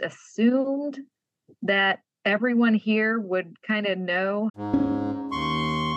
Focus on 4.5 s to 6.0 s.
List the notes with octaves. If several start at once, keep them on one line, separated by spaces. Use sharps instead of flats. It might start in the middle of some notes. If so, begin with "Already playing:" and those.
G#2
C#4
D#2 C6 C#6